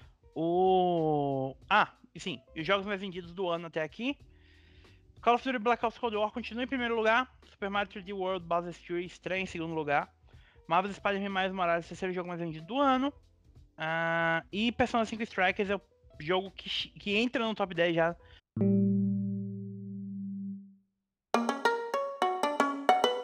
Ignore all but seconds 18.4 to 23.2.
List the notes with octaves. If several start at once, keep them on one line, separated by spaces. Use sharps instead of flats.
A2 G3
A#3
C#4
A#4
C#5
F#4
D4
C#4
F#5
B4